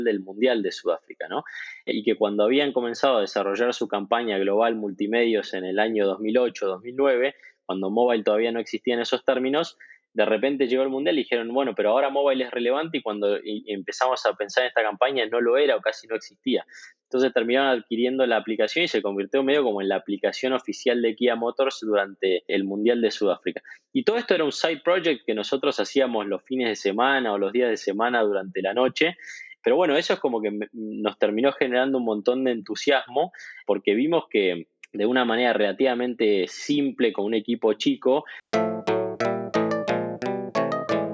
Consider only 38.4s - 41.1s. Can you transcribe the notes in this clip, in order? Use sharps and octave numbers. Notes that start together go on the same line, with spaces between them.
A2 F3 A3 E5
A2 F#3 A3
A#2 G3 E5
A2 E3 A3 D#5
D5
A#2 F3 G#3
B2 G3
C3 E3 A3 C#5
D#5
A2 E3 G#3 D5